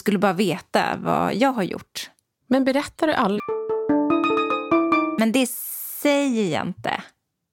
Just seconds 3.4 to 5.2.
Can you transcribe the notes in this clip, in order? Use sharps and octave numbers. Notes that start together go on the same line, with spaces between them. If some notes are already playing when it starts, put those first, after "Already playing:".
Already playing: D6
A4
A4
D4
E4 D#6
D#6
A4
D#6
C5 D#6
E4 D6
D#4 D6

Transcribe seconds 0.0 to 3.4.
skulle bara veta vad jag har gjort. Men berättar du aldrig?